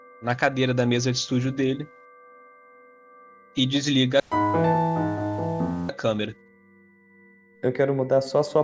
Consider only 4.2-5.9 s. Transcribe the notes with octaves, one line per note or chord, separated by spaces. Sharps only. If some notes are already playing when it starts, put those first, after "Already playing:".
G#2 B5
E3
A5
E3
G#2
G#2
E3
F2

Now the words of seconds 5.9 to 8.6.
a câmera. Eu quero mudar só a sua